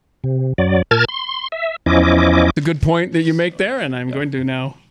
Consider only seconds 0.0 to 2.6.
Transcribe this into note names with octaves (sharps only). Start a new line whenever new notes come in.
C3
F#2 F#3 D5
A#2 A#4 A5 F6 G#6 A6
C6
E5
E2 F3 C#4 E4 D#5 D6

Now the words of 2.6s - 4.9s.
a good point that you make there, and I'm going to now